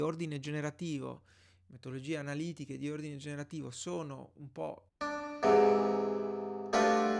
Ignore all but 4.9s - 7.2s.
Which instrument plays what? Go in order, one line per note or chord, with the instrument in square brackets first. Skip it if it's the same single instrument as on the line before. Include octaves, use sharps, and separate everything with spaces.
[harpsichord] D4
G#2 C3 E3
G3 A3 D4 F4 F#4 B4